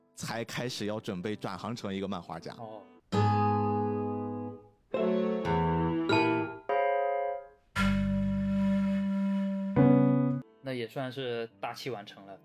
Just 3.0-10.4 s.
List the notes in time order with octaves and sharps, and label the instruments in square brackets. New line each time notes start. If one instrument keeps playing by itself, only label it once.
[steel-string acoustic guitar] G#2 G#3 B3 G#4 A5
[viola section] F#3 A3 C#5 [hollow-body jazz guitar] C5 E5
[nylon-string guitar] E2 [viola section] E3
[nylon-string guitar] A#2 E4 [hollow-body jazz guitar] G4 [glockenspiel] A5 F6
[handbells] G#4 C5 C#5 F5 B5
[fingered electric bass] G1 [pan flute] G3
[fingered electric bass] C#3 D4 [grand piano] B3 C#4